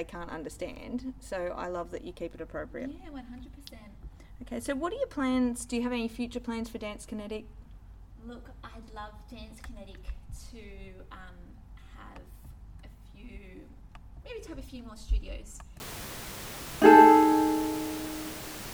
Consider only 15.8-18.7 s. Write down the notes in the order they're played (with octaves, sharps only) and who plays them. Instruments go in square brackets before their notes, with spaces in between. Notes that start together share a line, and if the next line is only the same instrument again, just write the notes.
[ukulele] D#4 G#4 A4